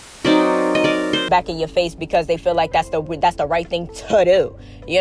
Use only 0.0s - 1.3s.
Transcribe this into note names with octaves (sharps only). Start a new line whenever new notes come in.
F#3 C4 D#4 A#4 D5
D#5
A#4 D5
C5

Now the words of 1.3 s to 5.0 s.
back in your face because they feel like that's the that's the right thing to do you